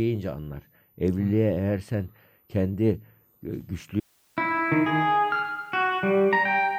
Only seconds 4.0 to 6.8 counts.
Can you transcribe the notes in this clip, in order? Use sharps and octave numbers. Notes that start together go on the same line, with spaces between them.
E4
D#3
G#4
F6
F#4
G3
A#5
G5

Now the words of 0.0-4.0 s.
yiyince anlar. Evliliğe eğer sen kendi e, güçlü